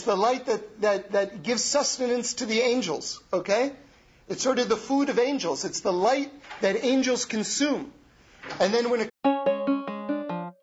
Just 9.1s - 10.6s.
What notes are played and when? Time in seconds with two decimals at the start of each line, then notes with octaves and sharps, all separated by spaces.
9.24 C#4 C#5
9.46 G#3 C#5
9.67 C#4
9.87 G#3
10.09 D4
10.29 F3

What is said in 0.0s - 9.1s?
the light that, that, that gives sustenance to the angels, okay? It's sort of the food of angels. It's the light that angels consume. And then when it